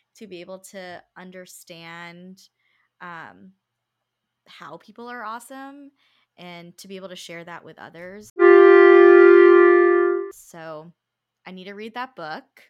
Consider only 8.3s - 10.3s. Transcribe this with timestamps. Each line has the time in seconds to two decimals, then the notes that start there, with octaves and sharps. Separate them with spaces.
8.39 F4 G4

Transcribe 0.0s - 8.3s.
to be able to understand um, how people are awesome and to be able to share that with others?